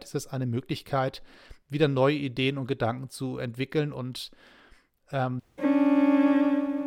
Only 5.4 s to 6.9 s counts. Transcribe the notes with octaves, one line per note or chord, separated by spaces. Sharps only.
C#4 D4